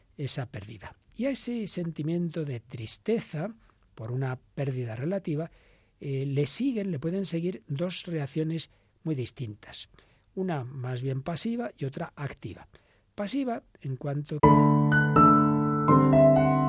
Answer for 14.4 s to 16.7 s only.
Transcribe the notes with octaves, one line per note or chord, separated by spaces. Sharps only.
D3 A3 D4 B5
F#6
D3 A3 D4 E6
D3 G3 C4 C6
E5
F#5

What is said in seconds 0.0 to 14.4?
esa pérdida. Y a ese sentimiento de tristeza por una pérdida relativa, eh, le siguen, le pueden seguir dos reacciones muy distintas una más bien pasiva y otra activa. Pasiva en cuanto